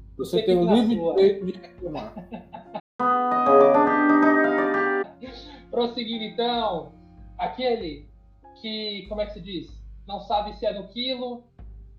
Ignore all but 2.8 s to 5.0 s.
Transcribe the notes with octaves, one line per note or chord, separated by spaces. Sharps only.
B3
D#5
C#3
D6
D4
G4
D#4
D#4
F5
D5
G4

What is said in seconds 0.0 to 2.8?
Você, você tem o livre direito de reclamar.